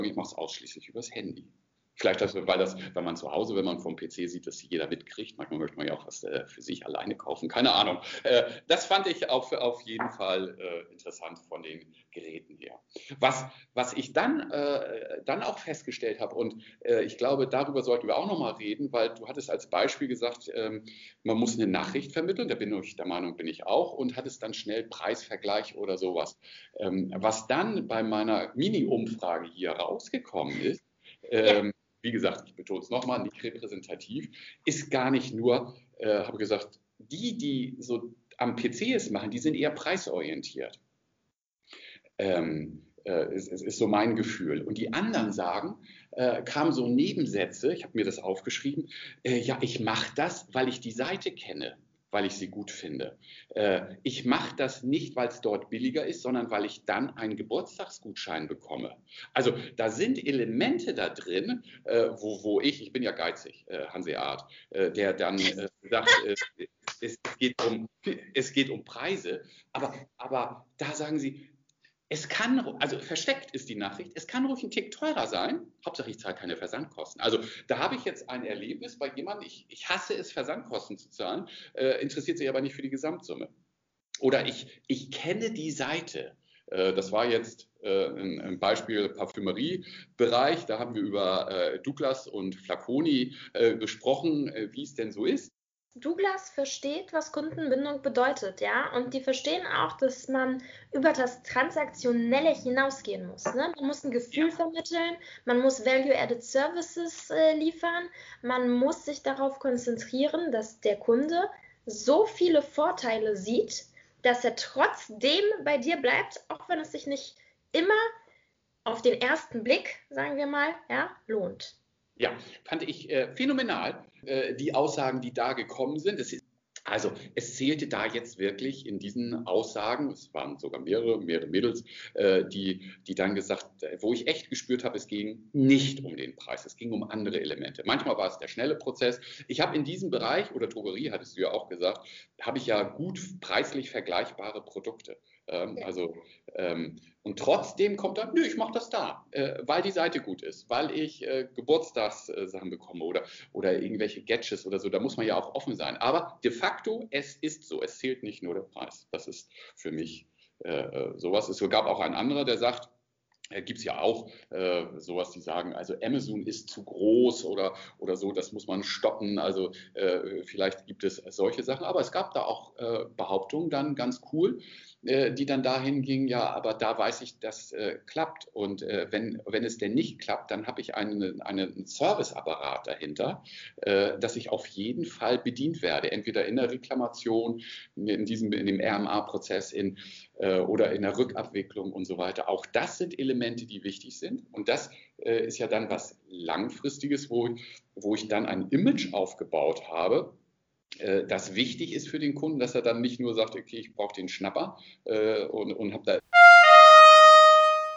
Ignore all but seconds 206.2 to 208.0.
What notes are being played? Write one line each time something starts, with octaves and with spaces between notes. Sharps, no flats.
F5
D#5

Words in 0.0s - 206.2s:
ich mache es ausschließlich übers Handy. Vielleicht, weil, das, weil man zu Hause, wenn man vom PC sieht, dass jeder mitkriegt. Manchmal möchte man ja auch was äh, für sich alleine kaufen. Keine Ahnung. Äh, das fand ich auf, auf jeden Fall äh, interessant von den Geräten her. Was, was ich dann, äh, dann auch festgestellt habe, und äh, ich glaube, darüber sollten wir auch nochmal reden, weil du hattest als Beispiel gesagt, ähm, man muss eine Nachricht vermitteln. Da bin ich der Meinung, bin ich auch. Und hattest dann schnell Preisvergleich oder sowas. Ähm, was dann bei meiner Mini-Umfrage hier rausgekommen ist, ähm, wie gesagt, ich betone es nochmal, nicht repräsentativ, ist gar nicht nur, äh, habe gesagt, die, die so am PC es machen, die sind eher preisorientiert. Ähm, äh, ist, ist, so mein Gefühl. Und die anderen sagen, äh, kamen so Nebensätze, ich habe mir das aufgeschrieben, äh, ja, ich mache das, weil ich die Seite kenne weil ich sie gut finde. Äh, ich mache das nicht, weil es dort billiger ist, sondern weil ich dann einen Geburtstagsgutschein bekomme. Also da sind Elemente da drin, äh, wo, wo ich, ich bin ja geizig, äh, Hanseat, äh, der dann äh, sagt, äh, es, geht um, es geht um Preise, aber, aber da sagen sie, es kann, also versteckt ist die Nachricht, es kann ruhig ein Tick teurer sein. Hauptsache ich zahle keine Versandkosten. Also da habe ich jetzt ein Erlebnis bei jemandem, ich, ich hasse es, Versandkosten zu zahlen, äh, interessiert sich aber nicht für die Gesamtsumme. Oder ich, ich kenne die Seite. Äh, das war jetzt äh, ein, ein Beispiel Parfümeriebereich. Da haben wir über äh, Douglas und Flaconi gesprochen, wie es denn so ist. Douglas versteht, was Kundenbindung bedeutet, ja, und die verstehen auch, dass man über das Transaktionelle hinausgehen muss. Ne? Man muss ein Gefühl vermitteln, man muss Value-Added Services äh, liefern, man muss sich darauf konzentrieren, dass der Kunde so viele Vorteile sieht, dass er trotzdem bei dir bleibt, auch wenn es sich nicht immer auf den ersten Blick, sagen wir mal, ja, lohnt. Ja, fand ich äh, phänomenal, äh, die Aussagen, die da gekommen sind. Es also es zählte da jetzt wirklich in diesen Aussagen, es waren sogar mehrere, mehrere Mädels, äh, die, die dann gesagt, äh, wo ich echt gespürt habe, es ging nicht um den Preis, es ging um andere Elemente. Manchmal war es der schnelle Prozess. Ich habe in diesem Bereich, oder Drogerie hattest du ja auch gesagt, habe ich ja gut preislich vergleichbare Produkte. Ähm, ja. Also ähm, und trotzdem kommt dann, nö, ich mache das da, äh, weil die Seite gut ist, weil ich äh, Geburtstagssachen bekomme oder oder irgendwelche Gadgets oder so. Da muss man ja auch offen sein. Aber de facto, es ist so. Es zählt nicht nur der Preis. Das ist für mich äh, äh sowas. Es gab auch ein anderer, der sagt, äh, gibt es ja auch äh, sowas, die sagen, also Amazon ist zu groß oder, oder so, das muss man stoppen. Also äh, vielleicht gibt es solche Sachen, aber es gab da auch äh, Behauptungen dann ganz cool, äh, die dann dahin gingen, ja, aber da weiß ich, das äh, klappt. Und wenn, wenn es denn nicht klappt, dann habe ich einen, einen Serviceapparat dahinter, dass ich auf jeden Fall bedient werde, entweder in der Reklamation, in diesem, in dem RMA-Prozess, in äh, oder in der Rückabwicklung und so weiter. Auch das sind Elemente, die wichtig sind. Und das äh, ist ja dann was Langfristiges, wo, wo ich dann ein Image aufgebaut habe, äh, das wichtig ist für den Kunden, dass er dann nicht nur sagt, okay, ich brauche den Schnapper äh, und, und habe da